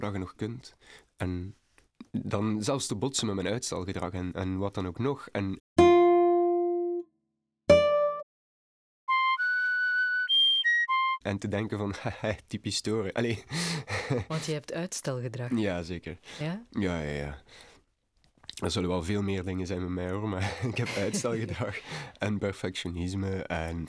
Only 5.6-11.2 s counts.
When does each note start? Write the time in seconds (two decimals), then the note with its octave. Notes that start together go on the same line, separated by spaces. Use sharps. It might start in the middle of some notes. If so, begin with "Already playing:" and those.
5.78 F4
7.70 D5
9.08 C6
9.38 F#6
10.29 G7
10.64 A#6
10.88 C6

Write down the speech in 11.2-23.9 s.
en te denken van, typisch storen. Allee, Want je hebt uitstelgedrag. ja, zeker. Ja? Ja, ja, ja. Er zullen wel veel meer dingen zijn met mij hoor, maar ik heb uitstelgedrag en perfectionisme en